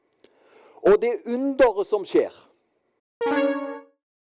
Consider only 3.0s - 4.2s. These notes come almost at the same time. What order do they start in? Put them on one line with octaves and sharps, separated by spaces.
A#4 C#4 D4 C#5